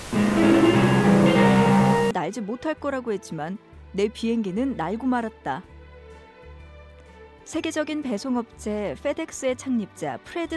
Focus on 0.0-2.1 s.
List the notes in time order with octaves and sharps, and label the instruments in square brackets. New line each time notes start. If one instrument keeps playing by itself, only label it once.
[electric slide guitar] A#2 G#3
E4
A#2 G#3 C#4
E4
F4
C3 G3 G#4
C#3 E3 G3
C5
C3 G3 A#4
C#3 G3